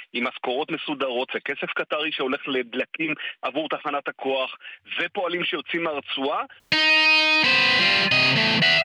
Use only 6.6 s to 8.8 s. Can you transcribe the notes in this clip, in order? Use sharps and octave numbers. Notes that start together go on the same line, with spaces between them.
D#4
B3 C5
G3 F4
C3 D#5
E2 A3
E5 F#5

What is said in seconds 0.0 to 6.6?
עם משכורות מסודרות וכסף קטרי שהולך לדלקים עבור תחנת הכוח ופועלים שיוצאים מהרצועה,